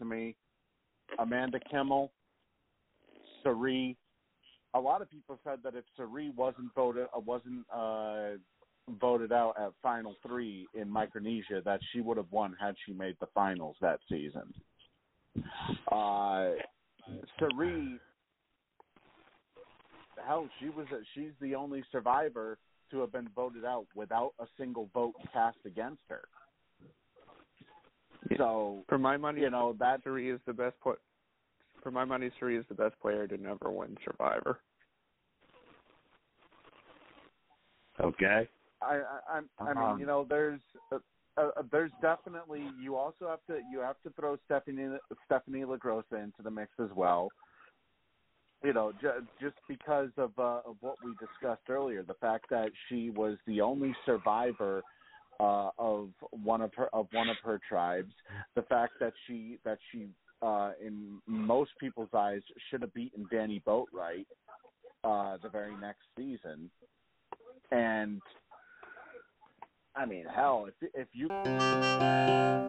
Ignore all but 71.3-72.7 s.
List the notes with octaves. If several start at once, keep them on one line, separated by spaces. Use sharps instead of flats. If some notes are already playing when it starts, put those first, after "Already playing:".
Already playing: G3
C3
G4
C4
G4
C3 F4
G3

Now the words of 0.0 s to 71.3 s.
to me. Amanda Kimmel, Cerie. A lot of people said that if Cerie wasn't voted uh, wasn't uh, voted out at Final Three in Micronesia, that she would have won had she made the finals that season. Uh, Cerie hell, she was a, she's the only survivor to have been voted out without a single vote cast against her. Yeah. So For my money, you know that Cerie is the best put. For my money, Cerie is the best player to never win Survivor. Okay. I I I'm- I mean Um, you know there's uh, uh, there's definitely you also have to you have to throw Stephenie Stephenie LaGrossa into the mix as well. You know, ju- just because of uh, of what we discussed earlier, the fact that she was the only survivor uh, of one of her of one of her tribes, the fact that she that she uh, in most people's eyes should have beaten Danni Boatwright uh, the very next season, and I mean, hell, if if you